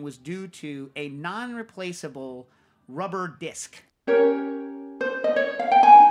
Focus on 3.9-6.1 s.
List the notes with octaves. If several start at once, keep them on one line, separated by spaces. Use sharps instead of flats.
C#4 G4 A#4 C#5
C5
D#5
C#5
F5
G5
G#5
D#4